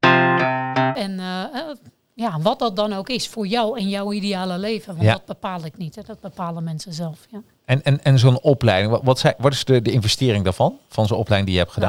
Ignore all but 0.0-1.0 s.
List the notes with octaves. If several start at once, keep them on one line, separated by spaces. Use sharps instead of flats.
C3 F3
C3
C3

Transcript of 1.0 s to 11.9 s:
En eh, eh, ja, wat dat dan ook is voor jou en jouw ideale leven. Want Ja. dat bepaal ik niet, hè. dat bepalen mensen zelf. Ja. En, en, en zo'n opleiding, wat, wat, zijn, wat is de, de investering daarvan? Van zo'n opleiding die je hebt gedaan?